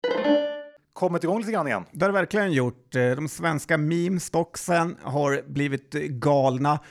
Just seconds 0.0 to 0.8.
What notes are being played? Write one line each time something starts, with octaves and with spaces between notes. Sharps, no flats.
B4
C5
A3
D4